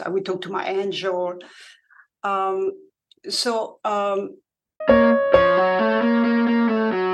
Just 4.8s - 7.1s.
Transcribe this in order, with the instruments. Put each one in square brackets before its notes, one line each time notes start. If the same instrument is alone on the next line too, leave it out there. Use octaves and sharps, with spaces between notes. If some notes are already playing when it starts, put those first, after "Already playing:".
Already playing: [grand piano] D#5
[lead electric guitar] A#3 [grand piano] C#5
[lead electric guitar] F3 [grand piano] C#5
[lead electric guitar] F#3
A3
A#3
A#3
A#3
A3
F#3